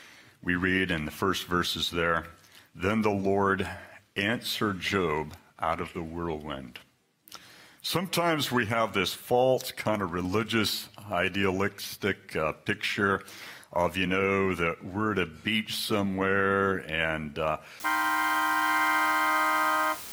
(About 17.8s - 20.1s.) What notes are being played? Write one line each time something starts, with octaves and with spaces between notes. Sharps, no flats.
D#4 D#5 F5 G5 B5 C6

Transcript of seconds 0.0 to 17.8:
We read in the first verses there Then the Lord answered Job out of the whirlwind. Sometimes we have this false kind of religious, idealistic uh, picture of, you know, that we're at a beach somewhere and uh,